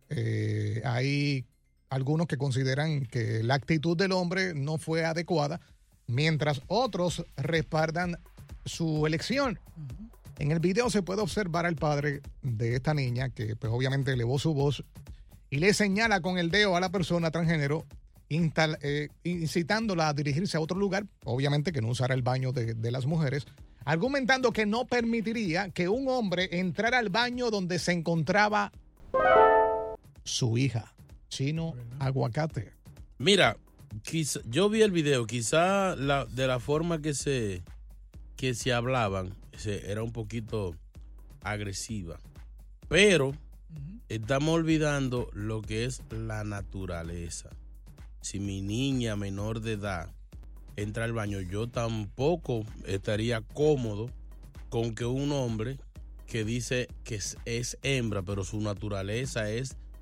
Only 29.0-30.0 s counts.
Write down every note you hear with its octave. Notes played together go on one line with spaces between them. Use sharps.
C5
D#5
F#5
E5
A4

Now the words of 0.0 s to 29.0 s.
Eh, hay algunos que consideran que la actitud del hombre no fue adecuada, mientras otros respaldan su elección. En el video se puede observar al padre de esta niña que pues obviamente elevó su voz y le señala con el dedo a la persona transgénero instal- eh, incitándola a dirigirse a otro lugar, obviamente que no usara el baño de, de las mujeres, argumentando que no permitiría que un hombre entrara al baño donde se encontraba